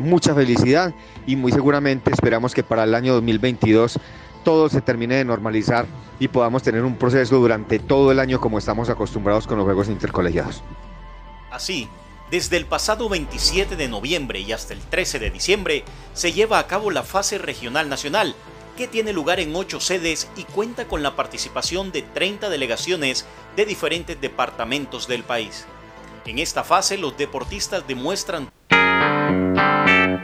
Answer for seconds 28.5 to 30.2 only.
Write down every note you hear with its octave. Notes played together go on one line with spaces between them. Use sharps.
F#2 G#4 A#4
D3 G3 C4
F#2
D3 G3 C4
F#2 G4 A4